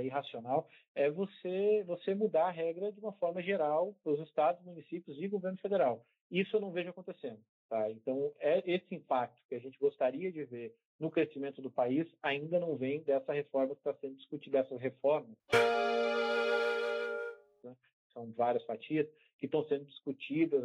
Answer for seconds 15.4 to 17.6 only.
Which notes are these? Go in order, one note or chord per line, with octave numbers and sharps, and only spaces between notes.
A#3 G#4 A#4 D5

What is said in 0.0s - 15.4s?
é irracional, é você, você mudar a regra de uma forma geral para os estados, municípios e governo federal. Isso eu não vejo acontecendo. Tá? Então, é esse impacto que a gente gostaria de ver no crescimento do país ainda não vem dessa reforma que está sendo discutida, dessas reformas,